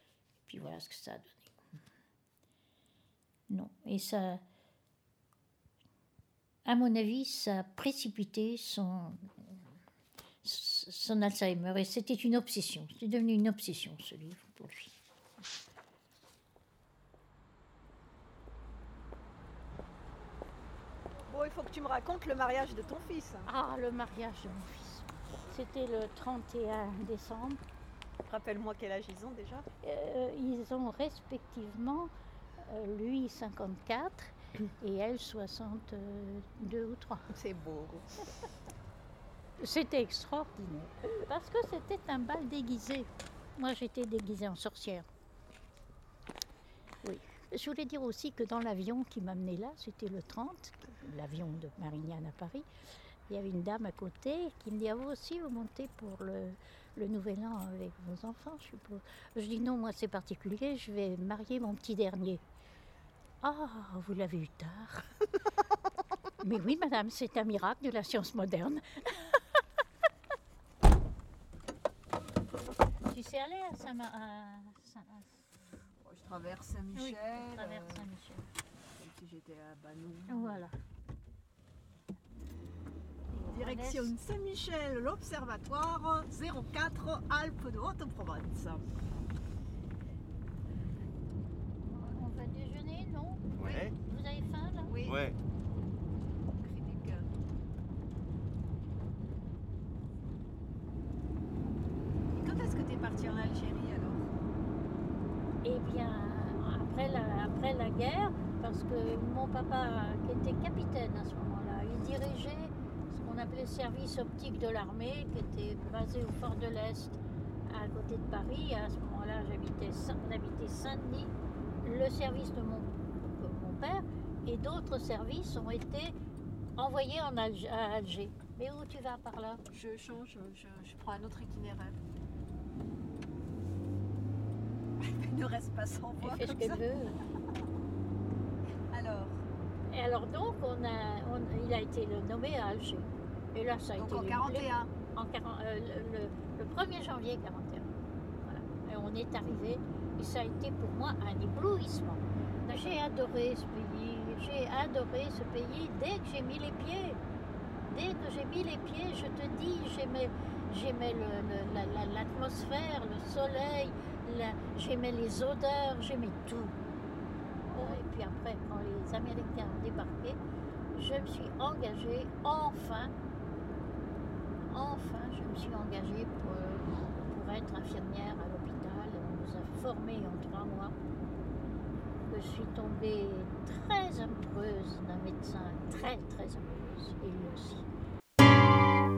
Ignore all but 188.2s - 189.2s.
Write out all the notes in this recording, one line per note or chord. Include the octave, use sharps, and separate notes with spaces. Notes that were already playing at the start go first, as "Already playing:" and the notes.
G2 A#2 C#4 B5 C6 D6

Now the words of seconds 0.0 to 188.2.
puis voilà ce que ça a donné. Non, et ça, à mon avis, ça a précipité son, son Alzheimer. Et c'était une obsession. C'est devenu une obsession, ce livre, pour lui. Bon, il faut que tu me racontes le mariage de ton fils. Ah, le mariage de mon fils. C'était le 31 décembre. Rappelle-moi quel âge ils ont déjà. Euh, ils ont respectivement, euh, lui 54 et elle 62 ou 3. C'est beau. C'était extraordinaire. Parce que c'était un bal déguisé. Moi, j'étais déguisée en sorcière. Oui. Je voulais dire aussi que dans l'avion qui m'amenait là, c'était le 30, l'avion de Marignane à Paris, il y avait une dame à côté qui me dit Ah, vous aussi, vous montez pour le, le Nouvel An avec vos enfants, je suppose. Je dis Non, moi, c'est particulier, je vais marier mon petit dernier. Ah, vous l'avez eu tard. Mais oui, madame, c'est un miracle de la science moderne. Tu sais aller à Saint- à Saint- à- je traverse Saint-Michel. Oui, à travers euh, Saint-Michel. Si j'étais à Banou. Voilà. Direction Saint-Michel, l'Observatoire 04 Alpes de Haute-Provence. On va déjeuner, non? Ouais. Vous avez faim là? Oui. Ouais. Cri du cœur. Et quand est-ce que tu es parti en Algérie alors Eh bien, après la, après la guerre, mon papa, qui était capitaine à ce moment-là, il dirigeait ce qu'on appelait le service optique de l'armée, qui était basé au fort de l'Est, à côté de Paris. À ce moment-là, j'habitais on habitait Saint-Denis. Le service de mon, de mon père et d'autres services ont été envoyés en à Alger. Mais où tu vas par là? Je change, je, je prends un autre itinéraire. Ne reste pas sans voix Elle fait ce qu'elle veut. Alors, Et alors donc, on a, on- il a été nommé à Alger. Et là, ça a donc été en les- 41. en 40 euh, le, le- le 1er janvier 41. Voilà. Et on est arrivé et ça a été pour moi un éblouissement. J'ai adoré ce pays, j'ai adoré ce pays dès que j'ai mis les pieds. Dès que j'ai mis les pieds, je te dis, j'aimais, j'aimais le- le- la- la- l'atmosphère, le soleil, j'aimais les odeurs, j'aimais tout. Et puis après, quand les Américains ont débarqué, je me suis engagée enfin enfin, je me suis engagée pour, pour être infirmière à l'hôpital. On nous a formés en trois mois. Je suis tombée très amoureuse d'un médecin, très très amoureuse, et lui aussi.